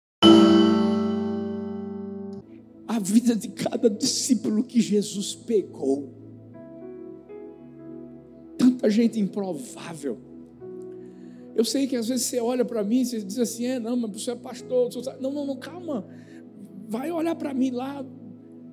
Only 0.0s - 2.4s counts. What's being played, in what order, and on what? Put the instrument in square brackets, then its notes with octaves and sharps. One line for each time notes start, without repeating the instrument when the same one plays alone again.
[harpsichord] G2 A3 [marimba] E4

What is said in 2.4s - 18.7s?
a vida de cada discípulo que Jesus pegou. Tanta gente improvável. Eu sei que às vezes você olha para mim você diz assim: é, não, mas você é pastor. Não, não, não, calma. Vai olhar para mim lá